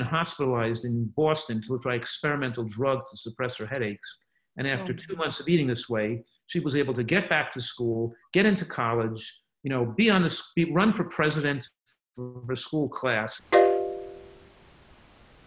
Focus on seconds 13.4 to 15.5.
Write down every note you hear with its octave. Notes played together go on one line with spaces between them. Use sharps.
F4 G4 B4 D5 D#5 F5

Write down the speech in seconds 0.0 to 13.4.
hospitalized in Boston to try experimental drugs to suppress her headaches. And after oh. two months of eating this way, she was able to get back to school, get into college, you know, be on the be, run for president for, for school class,